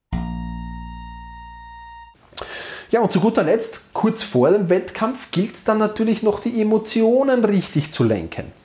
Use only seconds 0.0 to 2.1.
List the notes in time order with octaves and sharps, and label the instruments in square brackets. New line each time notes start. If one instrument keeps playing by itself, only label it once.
[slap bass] A#1 [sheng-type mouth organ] A#5